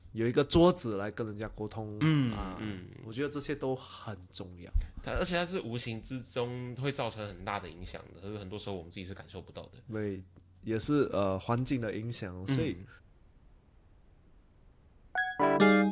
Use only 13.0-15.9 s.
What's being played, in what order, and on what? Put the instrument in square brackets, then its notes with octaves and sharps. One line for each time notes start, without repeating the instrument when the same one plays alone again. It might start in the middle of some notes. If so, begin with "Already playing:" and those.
[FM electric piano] F#5 G#6
[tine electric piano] D3 G3 E4 [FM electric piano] B5
[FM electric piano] G3 D#4 G#4 [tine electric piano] D5 F5 C7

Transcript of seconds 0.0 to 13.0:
有一个桌子来跟人家沟通。嗯啊，嗯，我觉得这些都很重要。它而且它是无形之中会造成很大的影响的，可是很多时候我们自己是感受不到的。对，也是呃环境的影响，所以